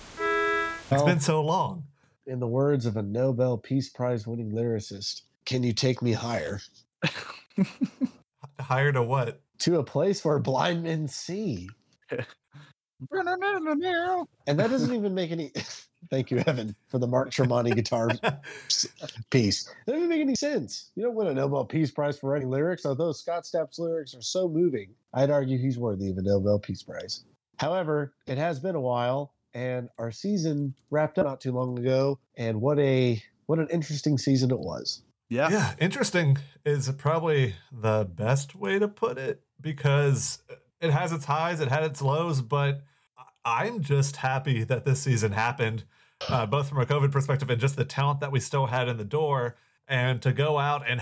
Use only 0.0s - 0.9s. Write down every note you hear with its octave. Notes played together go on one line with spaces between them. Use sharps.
E4 G#4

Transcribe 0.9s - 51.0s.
it's been so long. In the words of a Nobel Peace Prize winning lyricist, can you take me higher? higher to what? To a place where blind men see. and that doesn't even make any. Thank you, Evan, for the Mark Tremonti guitar piece. That doesn't make any sense. You don't win a Nobel Peace Prize for writing lyrics, although Scott Stapp's lyrics are so moving. I'd argue he's worthy of a Nobel Peace Prize. However, it has been a while, and our season wrapped up not too long ago. And what a what an interesting season it was. Yeah, yeah, interesting is probably the best way to put it because it has its highs, it had its lows, but I'm just happy that this season happened, uh, both from a COVID perspective and just the talent that we still had in the door. And to go out and